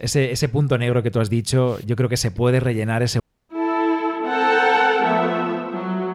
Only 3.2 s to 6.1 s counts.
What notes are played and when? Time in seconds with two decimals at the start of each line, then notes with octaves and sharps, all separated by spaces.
3.53 E4 A4
4.25 C4 A4 A#4 F#5 G5 A5
5.03 F3 A3 B3 E5
5.74 F#3